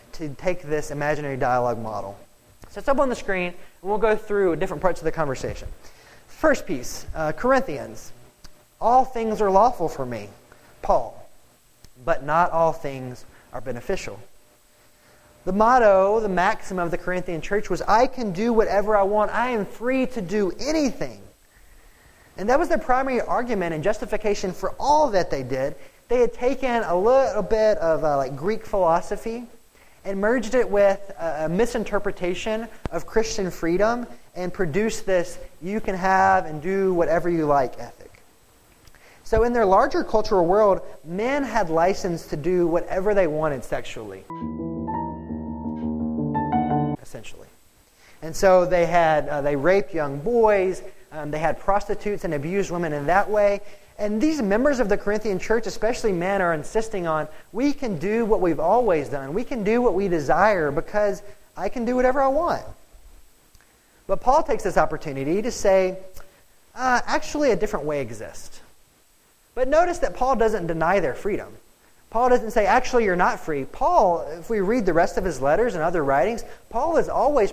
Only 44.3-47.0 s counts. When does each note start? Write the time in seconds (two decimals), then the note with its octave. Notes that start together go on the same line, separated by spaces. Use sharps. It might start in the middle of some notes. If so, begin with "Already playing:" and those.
Already playing: E3 B5
44.41 D#2
44.59 E3
44.76 D#2
44.87 A5
44.94 E3 A#5
45.11 E3
45.29 D#2
45.47 D#2
45.64 D#2
45.82 D#2
46.00 D#2
46.18 D3
46.35 D#2 A5
46.52 D#2 F#5
46.70 D3 F#5